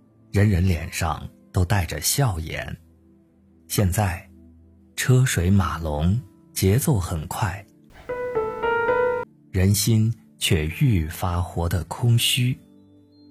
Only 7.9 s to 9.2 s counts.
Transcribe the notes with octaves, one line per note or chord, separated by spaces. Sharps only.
B4
A4
A#4
B4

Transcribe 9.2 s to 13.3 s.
人心却愈发活得空虚。